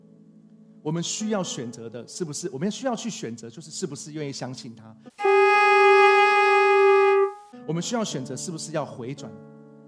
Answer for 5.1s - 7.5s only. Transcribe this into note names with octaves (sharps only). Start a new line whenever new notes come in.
G4 G#4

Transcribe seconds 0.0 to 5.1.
我们需要选择的是不是？我们需要去选择，就是是不是愿意相信他？